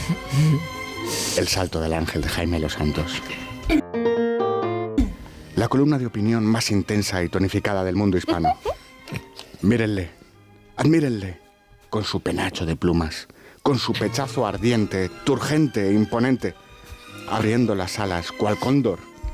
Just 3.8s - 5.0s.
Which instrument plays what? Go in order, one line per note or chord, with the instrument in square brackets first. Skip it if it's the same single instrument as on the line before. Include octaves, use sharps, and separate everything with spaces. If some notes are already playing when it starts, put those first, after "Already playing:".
Already playing: [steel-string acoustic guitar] F2
A#3
A#4
A#3
A2 G4
A2 F4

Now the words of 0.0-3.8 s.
El salto del ángel de Jaime Los Santos.